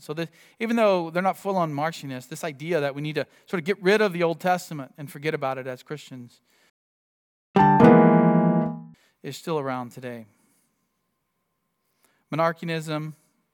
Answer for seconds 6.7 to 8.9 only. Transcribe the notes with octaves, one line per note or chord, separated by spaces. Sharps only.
D3 G3 G5 A5
E3 F3 G#3 A#3 B3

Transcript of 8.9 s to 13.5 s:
is still around today. Monarchianism,